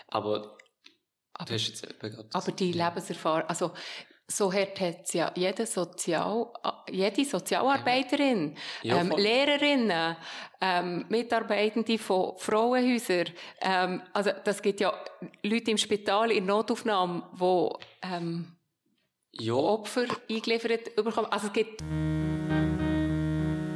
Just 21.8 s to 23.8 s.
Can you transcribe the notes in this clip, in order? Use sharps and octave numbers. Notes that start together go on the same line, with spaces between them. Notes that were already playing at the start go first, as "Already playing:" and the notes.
Already playing: D#2
D#3
F#3
D#2 D#4 G4
D#2 D#4
D#3
F#3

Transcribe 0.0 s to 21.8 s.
aber, aber, jetzt aber die Lebenserfahrung, also, so hart hat es ja jede, Sozial, jede Sozialarbeiterin, ja, ähm, Lehrerinnen, ähm, Mitarbeitende von Frauenhäusern. Ähm, also das gibt ja Leute im Spital in Notaufnahme, wo ähm, ja. Opfer eingeliefert bekommen. Also es gibt